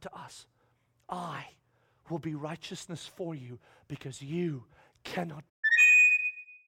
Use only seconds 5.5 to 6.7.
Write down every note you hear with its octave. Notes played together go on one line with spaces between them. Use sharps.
A6
A#6
D#7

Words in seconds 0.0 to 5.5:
to us, I will be righteousness for you because you cannot